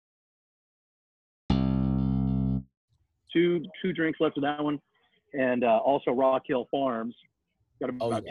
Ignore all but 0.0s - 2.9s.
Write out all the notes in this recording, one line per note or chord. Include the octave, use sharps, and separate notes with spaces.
C2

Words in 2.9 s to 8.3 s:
two two drinks left of that one, and uh, also Rock Hill Farms. Got about Oh, yeah.